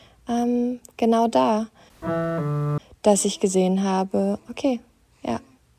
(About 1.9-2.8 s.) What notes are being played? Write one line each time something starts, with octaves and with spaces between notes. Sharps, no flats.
E3
D3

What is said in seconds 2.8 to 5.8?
dass ich gesehen habe, okay, ja,